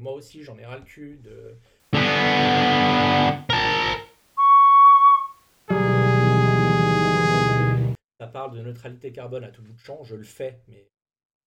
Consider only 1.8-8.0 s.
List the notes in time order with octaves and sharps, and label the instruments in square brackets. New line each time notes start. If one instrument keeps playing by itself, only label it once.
[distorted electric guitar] D3 B3
A#4 A5
[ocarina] C#6
[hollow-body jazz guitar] D2 F#3 G3 [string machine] B2 D#3 E3 [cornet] G#4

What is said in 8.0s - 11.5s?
Ça parle de neutralité carbone à tout bout de champ, je le fais, mais